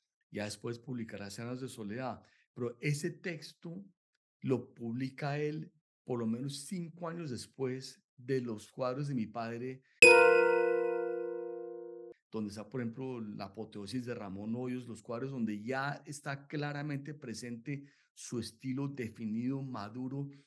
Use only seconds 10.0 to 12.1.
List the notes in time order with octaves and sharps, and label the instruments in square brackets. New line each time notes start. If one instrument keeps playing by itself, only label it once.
[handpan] F4 A#4 B4 [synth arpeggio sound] D#7